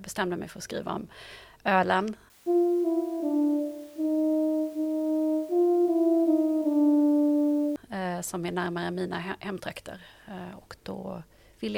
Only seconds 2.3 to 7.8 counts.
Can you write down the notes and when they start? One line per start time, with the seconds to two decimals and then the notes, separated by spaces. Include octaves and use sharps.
2.47 F4
2.84 E4
3.23 D4
3.98 D#4
4.75 D#4
5.50 F4
5.88 E4
6.27 D#4
6.64 D4